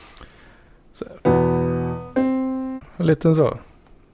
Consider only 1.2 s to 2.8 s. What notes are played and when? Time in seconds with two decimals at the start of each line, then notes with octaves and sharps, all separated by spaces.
1.25 E2 B2 B3
2.16 C4